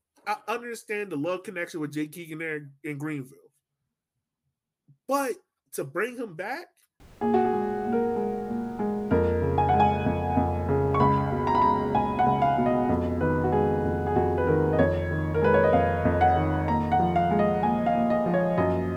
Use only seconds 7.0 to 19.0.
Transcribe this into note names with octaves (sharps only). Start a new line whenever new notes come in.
A#2 G#4
F#4
G#4
G#3
A#2
A#4
G#3
A#2
G#3
F2 A#4
C#3
G#5
F#5
G#3
G#5
F2
F2
C#3
C#6
C#2 B5
B2
A#5
B5
G#3 A#5
C#2 G#5
F#5
C#2
F5
B2
D#5
F2
D#3 B4
F#4
G#3 G#4
F2
G#4
F2 F#4
B4
D#3 A#4
D#5
F2 C#5
D#3
A#4
G#3 B4
C#5
D#5
F2 F5
F2
F#5
D#3
A#2 A#5
F#5
F3
F5
G#3
D#5
A#2 G#5
F5
A#2
D#5
F3
C#5
F#2 D#5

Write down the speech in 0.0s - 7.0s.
I understand the love connection with Jake Keegan there in Greenville. But to bring him back